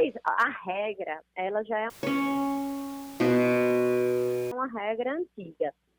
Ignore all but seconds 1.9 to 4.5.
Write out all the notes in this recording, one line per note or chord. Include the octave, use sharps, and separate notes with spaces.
C#4 C#5
B2 B3 F#4 C5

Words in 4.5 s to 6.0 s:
uma regra antiga.